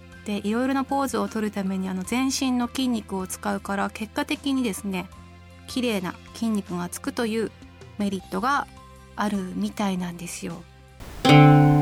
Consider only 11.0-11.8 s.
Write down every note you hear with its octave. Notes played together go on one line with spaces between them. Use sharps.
D3 C4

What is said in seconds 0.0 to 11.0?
でいろいろなポーズを取るためにあの全身の筋肉を使うから結果的にですね綺麗な筋肉がつくというメリットがあるみたいなんですよ。